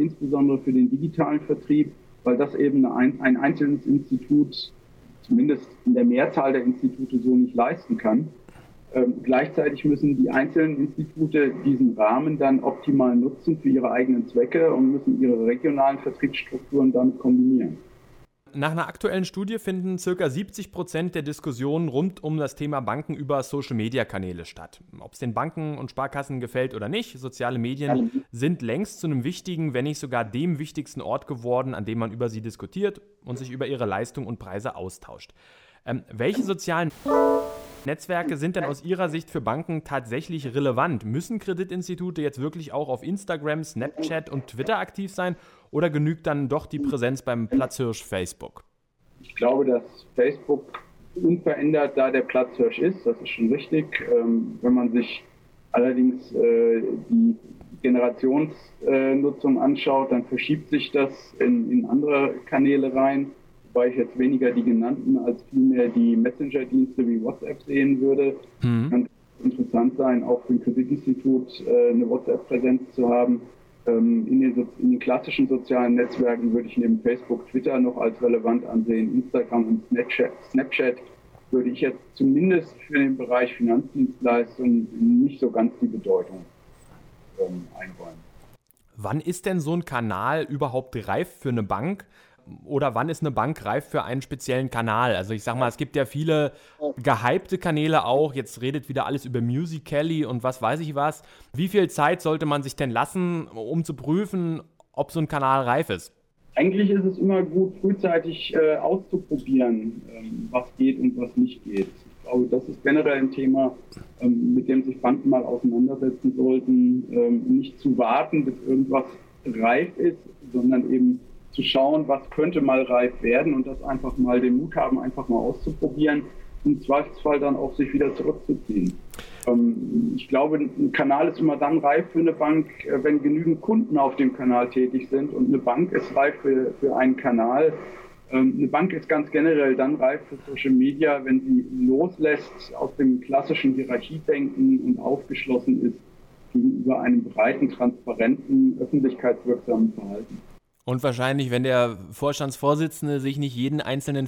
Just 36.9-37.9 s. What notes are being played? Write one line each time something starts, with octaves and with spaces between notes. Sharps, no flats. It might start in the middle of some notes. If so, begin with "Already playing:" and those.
C#4 A4 B4 D5 E5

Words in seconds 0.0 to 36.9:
insbesondere für den digitalen Vertrieb, weil das eben ein, ein einzelnes Institut, zumindest in der Mehrzahl der Institute, so nicht leisten kann. Ähm, gleichzeitig müssen die einzelnen Institute diesen Rahmen dann optimal nutzen für ihre eigenen Zwecke und müssen ihre regionalen Vertriebsstrukturen damit kombinieren. Nach einer aktuellen Studie finden ca. 70 Prozent der Diskussionen rund um das Thema Banken über Social-Media-Kanäle statt. Ob es den Banken und Sparkassen gefällt oder nicht, soziale Medien sind längst zu einem wichtigen, wenn nicht sogar dem wichtigsten Ort geworden, an dem man über sie diskutiert und sich über ihre Leistung und Preise austauscht. Ähm, welche sozialen